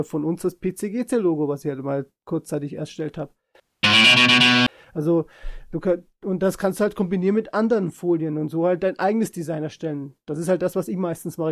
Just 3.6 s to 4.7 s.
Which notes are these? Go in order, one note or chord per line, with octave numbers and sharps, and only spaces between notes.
G#2
A2
B2
B2
B2
B2